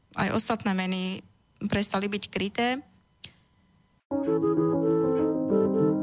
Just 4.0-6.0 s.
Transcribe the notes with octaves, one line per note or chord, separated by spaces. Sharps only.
C#4 D#4
E3 A4
E3 G#4
E3 G#4
C#4
A4
E3
C4
D#4
C4
G3 A4
C4
A4
D#3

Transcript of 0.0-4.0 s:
aj ostatné meny prestali byť kryté.